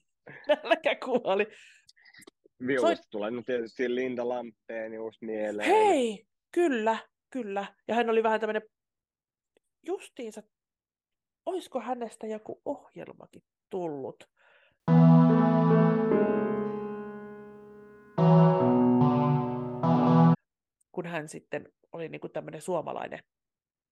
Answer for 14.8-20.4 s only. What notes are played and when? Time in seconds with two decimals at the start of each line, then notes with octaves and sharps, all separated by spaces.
14.88 E3 B3
15.29 A3
15.70 A3
16.11 G#3
18.18 E3 F#3
18.60 B2
19.01 D3
19.83 B2 E3
19.94 D3
20.07 E3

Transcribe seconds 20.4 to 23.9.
kun hän sitten oli niin kuin tämmöinen suomalainen